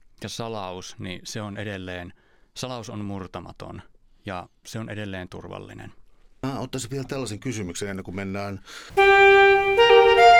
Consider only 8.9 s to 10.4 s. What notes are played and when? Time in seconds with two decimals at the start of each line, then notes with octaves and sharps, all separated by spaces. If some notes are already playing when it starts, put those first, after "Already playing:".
8.97 G4
9.77 A#4
9.90 G4
10.04 A#4
10.17 F5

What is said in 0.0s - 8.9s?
ja salaus, niin se on edelleen, salaus on murtamaton ja se on edelleen turvallinen. Mä ottaisin vielä tällaisen kysymyksen ennen kuin mennään